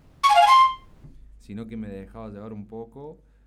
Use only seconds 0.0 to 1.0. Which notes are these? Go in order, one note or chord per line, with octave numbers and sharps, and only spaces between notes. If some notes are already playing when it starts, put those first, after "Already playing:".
C#6
G#5
F5
G#5
C6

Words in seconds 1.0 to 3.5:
sino que me dejaba llevar un poco,